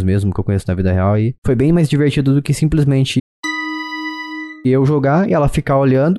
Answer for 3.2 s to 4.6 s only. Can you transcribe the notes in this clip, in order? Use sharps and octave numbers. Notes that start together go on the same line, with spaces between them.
D#4 B5 B6